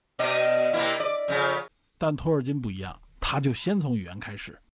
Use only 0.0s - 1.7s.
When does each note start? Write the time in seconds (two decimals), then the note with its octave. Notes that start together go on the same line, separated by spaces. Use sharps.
0.19 B2 D5 D#5
0.73 C3 A#3 E4
1.00 D5
1.28 F2 C#3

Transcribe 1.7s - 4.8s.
但托尔金不一样，他就先从语言开始。